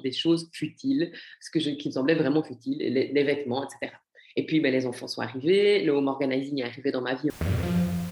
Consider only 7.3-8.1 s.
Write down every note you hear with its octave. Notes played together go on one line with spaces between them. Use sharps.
E2
G2
B2
F2
F3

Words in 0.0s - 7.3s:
des choses futiles, ce que qui me semblait vraiment futile, les vêtements, etc. Et puis, ben, les enfants sont arrivés, le home organizing est arrivé dans ma vie